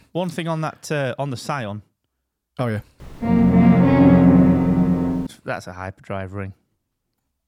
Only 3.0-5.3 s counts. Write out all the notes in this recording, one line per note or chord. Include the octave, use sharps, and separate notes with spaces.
F2 C3 D#3 F#3 A#3
A#3
C#4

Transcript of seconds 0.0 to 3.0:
One thing on that uh, on the Sion, Oh yeah,